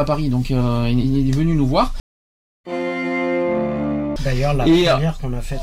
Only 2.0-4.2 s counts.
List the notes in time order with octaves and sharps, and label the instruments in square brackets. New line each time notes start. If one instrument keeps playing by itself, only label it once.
[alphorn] F3 [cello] C4 F4
[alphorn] F3
[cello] D2
[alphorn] D4